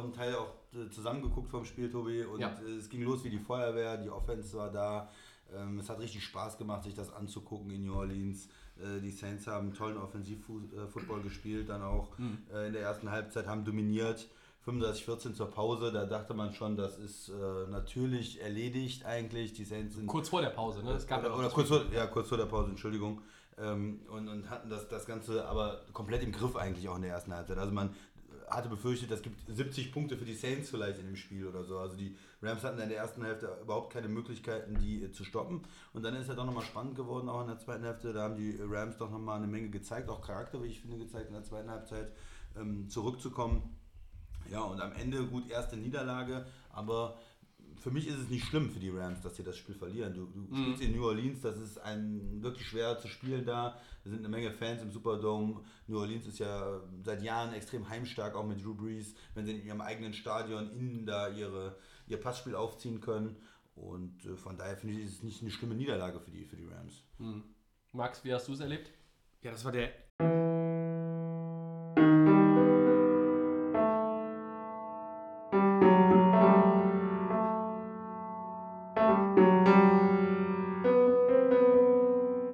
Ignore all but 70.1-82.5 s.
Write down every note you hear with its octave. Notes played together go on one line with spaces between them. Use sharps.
E3
D#3
G3
B3
B3
A3
G3
F#3
F#3
A3
G3
A3
A3
G3
F#3
G3
B3
B3
C4
B3
B3